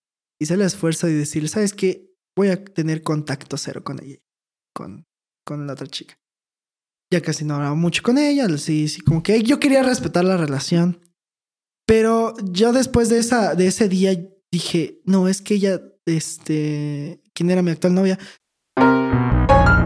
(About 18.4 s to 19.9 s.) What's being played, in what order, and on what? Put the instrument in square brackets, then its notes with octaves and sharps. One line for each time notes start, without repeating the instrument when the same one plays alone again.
[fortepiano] C3 A#4
[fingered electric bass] B2
B1
[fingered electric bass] E1 A#1 [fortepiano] C#5 G#5
[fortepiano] F6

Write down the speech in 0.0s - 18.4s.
Hice el esfuerzo de decir, ¿sabes qué? Voy a tener contacto cero con ella, con, con la otra chica. Ya casi no hablaba mucho con ella, sí, sí, como que yo quería respetar la relación. Pero yo después de, esa, de ese día dije, no, es que ella, este, quien era mi actual novia,